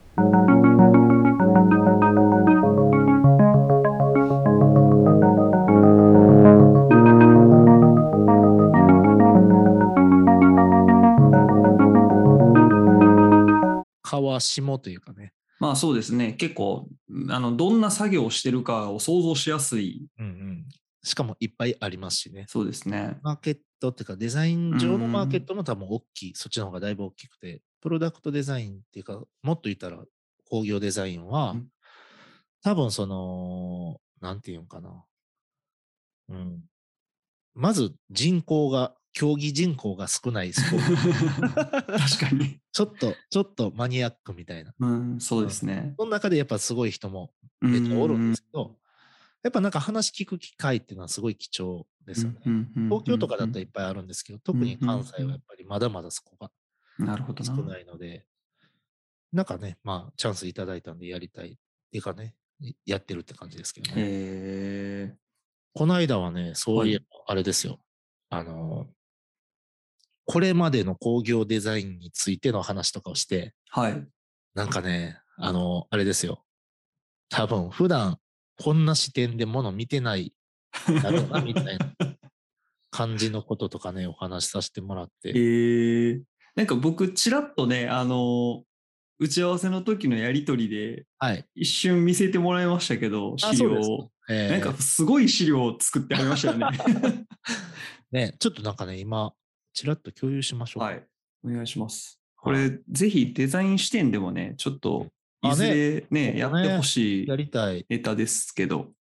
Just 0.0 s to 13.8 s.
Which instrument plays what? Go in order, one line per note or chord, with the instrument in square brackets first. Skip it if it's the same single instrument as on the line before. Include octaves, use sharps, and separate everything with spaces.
[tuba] G#2 [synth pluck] F#3
[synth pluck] F#3
[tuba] A#2 [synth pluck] C#4
[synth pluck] C#4
F#3
C#4
C#4
C#4
[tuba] G#2 [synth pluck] F#3
[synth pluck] F#3
D#4
F#3
D#4
F#3
F#3
D#4
[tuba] G#2 [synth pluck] C#3
[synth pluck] C#3
C#4
C#4
C#3
G#3
C#3
C#3
G#3
C#3
C#4
C#3
[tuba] G#2 [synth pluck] G#3
[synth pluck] C#3
C#3
C#3
D#3
F#3
D#3
F#3
[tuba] G#2 [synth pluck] C#4
[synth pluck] D#3
D#3
F#3
C#3
G#3
C#3
C#3
[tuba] A#2 [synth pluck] D#4
[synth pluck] D#4
D#4
C#3
D#3
A#3
D#3
D#3
[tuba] G#2 [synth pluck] D#3
[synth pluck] A#3
D#3
D#3
[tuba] F#2 [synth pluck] A#3
[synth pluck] C#4
[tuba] G#2 [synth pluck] C#4
[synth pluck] A#3
F#3
F#3
F#3
F#3
[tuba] F#2 [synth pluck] C#4
[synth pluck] C#4
A#3
C#4
A#3
A#3
A#3
A#3
[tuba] G#2 [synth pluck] C#3
[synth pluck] F#3
[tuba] G#2 [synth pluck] A#3
[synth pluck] F#3
[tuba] G#2 [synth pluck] C#4
[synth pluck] A#3
[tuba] G#2 [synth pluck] F#3
[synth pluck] C#3
[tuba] A#2 [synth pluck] F#3
[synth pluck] D#4
[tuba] G#2 [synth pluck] D#4
[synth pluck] F#3
D#4
D#4
D#4
D#4
F#3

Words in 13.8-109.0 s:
川下というかね、まあそうですね。結構、あの、どんな作業をしてるかを想像しやすい。しかもいっぱいありますしね。そうですね。マーケットっていうかデザイン上のマーケットも多分大きい、そっちの方がだいぶ大きくて、プロダクトデザインっていうか、もっと言ったら工業デザインは、うん多分その、なんていうんかな。うん。まず人口が、競技人口が少ないスポーツ。確かに。ちょっと、ちょっとマニアックみたいな。うん、そうですね。その中でやっぱすごい人もめめっちゃおるんですけど、やっぱなんか話聞く機会っていうのはすごい貴重ですよね。東京とかだったらいっぱいあるんですけど、特に関西はやっぱりまだまだそこがなるほどな。少ないので、なんかね、まあチャンスいただいたんでやりたいっていうかね、やってるって感じですけどね。へえ。この間はね、そういえばあれですよ。あの、これまでの工業デザインについての話とかをして、はい。なんかね、あの、あれですよ。多分普段こんな視点でもの見てないだろうな、みたいな感じのこととかね、お話しさせてもらって。へえ。なんか僕、ちらっとね、あの、打ち合わせの時のやりとりで、はい。一瞬見せてもらいましたけど、資料を。えーなんかすごい資料を作ってありましたよね。ね、ちょっとなんかね、今、ちらっと共有しましょうか。はい。お願いします。こはいれ、ぜひデザイン視点でもね、ちょっと、いあずれね、ねやってほしいやりたい。ネタですけど。